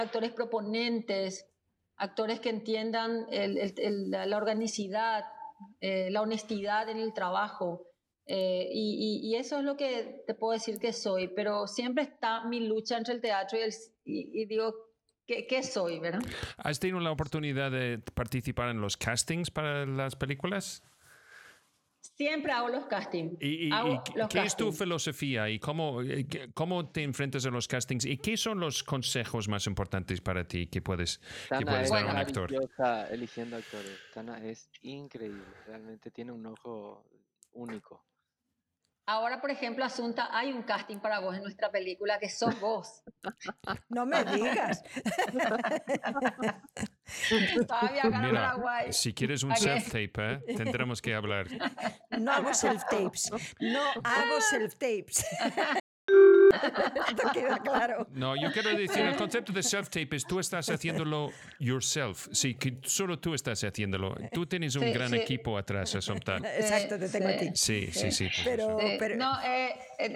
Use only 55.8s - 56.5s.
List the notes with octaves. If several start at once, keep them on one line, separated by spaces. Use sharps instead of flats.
G4
F4
G4